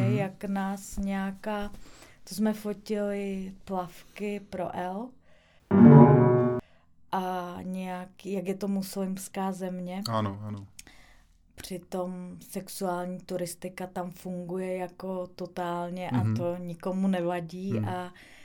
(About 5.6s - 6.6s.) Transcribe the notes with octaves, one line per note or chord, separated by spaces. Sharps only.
G2
A#2
D3
C#3
B2